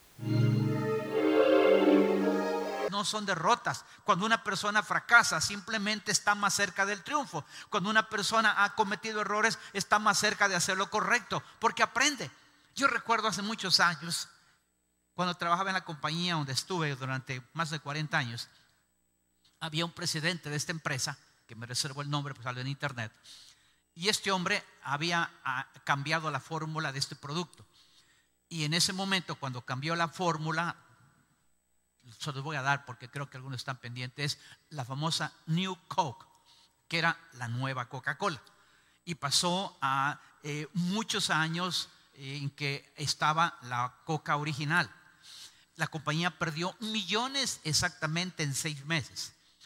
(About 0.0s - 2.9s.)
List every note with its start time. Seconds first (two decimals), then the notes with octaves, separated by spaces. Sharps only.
0.15 A#2 C#3 G#3 D#4 F6 C7
0.55 A4 D#5
1.02 D#4 G4 A4 C5 C#5 F5
1.62 G3 D4 F#4 A4
2.03 A#4 D#5 G#5
2.56 G#4 C5 C#5 D#5 E5 G5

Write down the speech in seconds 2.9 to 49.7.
no son derrotas. Cuando una persona fracasa, simplemente está más cerca del triunfo. Cuando una persona ha cometido errores, está más cerca de hacer lo correcto, porque aprende. Yo recuerdo hace muchos años, cuando trabajaba en la compañía donde estuve durante más de 40 años, había un presidente de esta empresa, que me reservo el nombre, pues salió en internet, y este hombre había ah, cambiado la fórmula de este producto. Y en ese momento, cuando cambió la fórmula, se los voy a dar porque creo que algunos están pendientes, la famosa New Coke, que era la nueva Coca-Cola. Y pasó a eh, muchos años en que estaba la Coca original. La compañía perdió millones exactamente en seis meses.